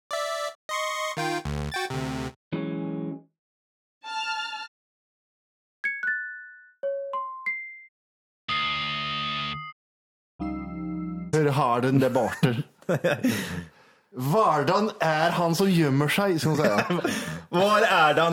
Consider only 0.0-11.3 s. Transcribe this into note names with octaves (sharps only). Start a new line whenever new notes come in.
D5 E5
D#5 C6 C#6
D#3 F4 G5
D2
F#4 G5 A6
D2 C3
E3 F#3 G#3 C#4
A5 F6
G#6 C#7
F#6 A6
C#5
C6
C7
D2 D#6 C7
C#2 F3 G3 D#4 E6 C7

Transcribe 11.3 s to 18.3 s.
Hur har den där borter? Vardan är han som gömmer sig, ska man säga. Var är den?